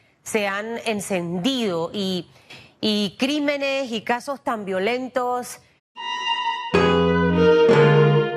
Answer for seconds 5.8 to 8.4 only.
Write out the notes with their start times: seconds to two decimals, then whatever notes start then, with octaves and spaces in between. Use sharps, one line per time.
6.00 A#5 B5
6.74 F2 G#4 B4
7.32 D#4 A#4
7.69 D3 G#3 A#3 F4 A#4